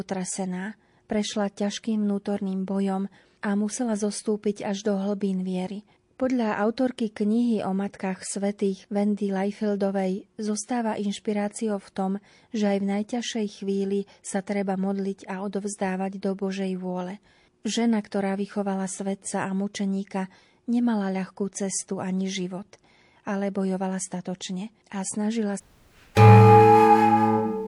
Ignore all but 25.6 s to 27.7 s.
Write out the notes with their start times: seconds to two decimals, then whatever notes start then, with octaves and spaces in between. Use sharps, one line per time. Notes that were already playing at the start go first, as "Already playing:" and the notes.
26.17 A2 G#5